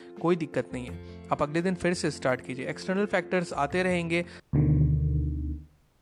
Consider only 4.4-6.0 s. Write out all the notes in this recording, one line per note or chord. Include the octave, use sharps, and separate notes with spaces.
D2 B2 D3 D#3